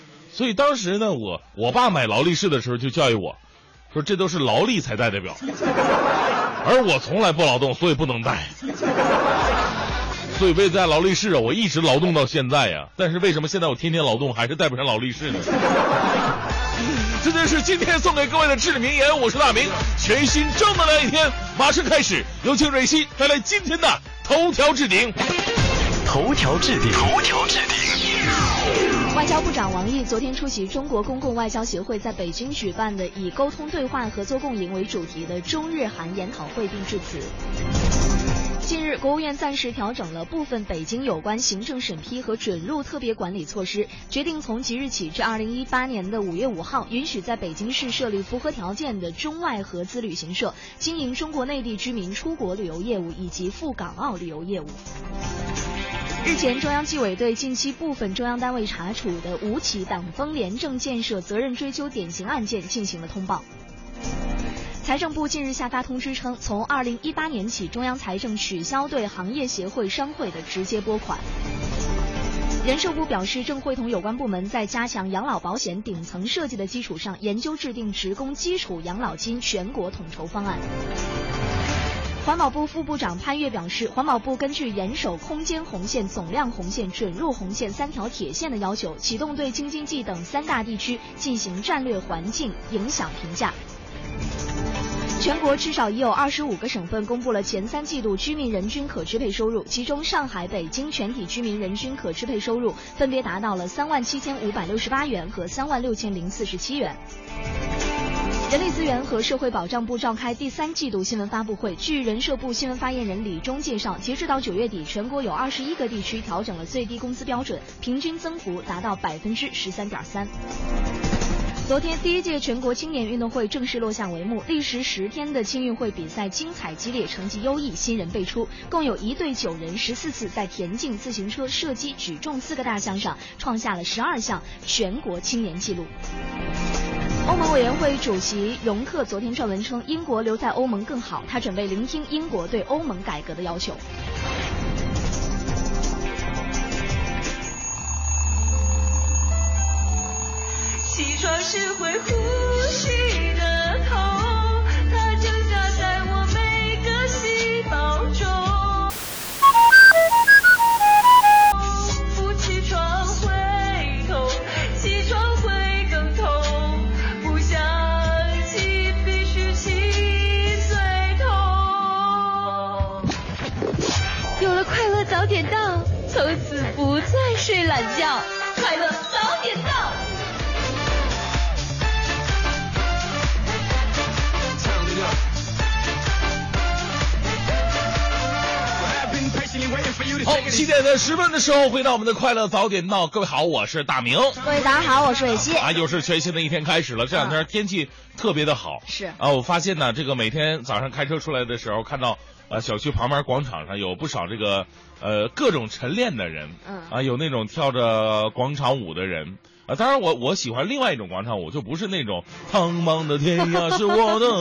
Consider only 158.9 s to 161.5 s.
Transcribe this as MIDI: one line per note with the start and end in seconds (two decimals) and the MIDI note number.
159.42 159.50 85
159.54 159.69 82
159.72 159.91 91
159.94 160.10 76
160.11 160.23 82
160.27 160.38 92
160.44 160.57 90
160.58 160.76 82
160.80 161.03 80
161.03 161.20 83
161.22 161.49 80